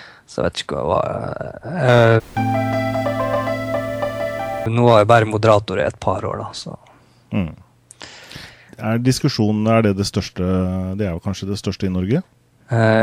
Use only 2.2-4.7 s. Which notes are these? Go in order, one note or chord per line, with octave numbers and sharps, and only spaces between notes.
A2 A3 C4 G5
E5
E5
E5
D5
C5
D5
E5
D5
D5
E5
G5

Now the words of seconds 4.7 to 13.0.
Nå var jeg bare moderator i et par år, da, så mm. Er diskusjonen er det det største Det er jo kanskje det største i Norge? Eh,